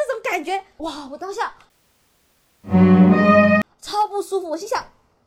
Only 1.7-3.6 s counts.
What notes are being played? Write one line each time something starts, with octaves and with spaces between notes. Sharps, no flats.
G2 F#3
G#3 D#5